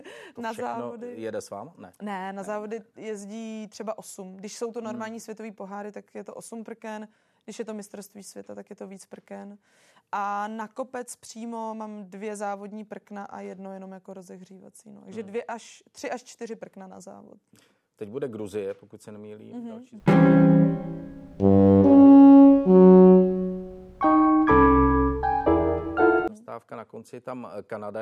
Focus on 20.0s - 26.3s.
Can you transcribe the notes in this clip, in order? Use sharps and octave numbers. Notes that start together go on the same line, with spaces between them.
E3 G3 A#3 C4 C#4
G2
C#4
F#3
D#4 G5 C#6
C2 C#4 A4 B5 D6 G#6
G5 G#5
E2 E4 G#4 A#4 D5
E4 F4 A4 F#5 F6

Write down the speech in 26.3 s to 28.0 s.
zastávka. Na konci tam eh, Kanada.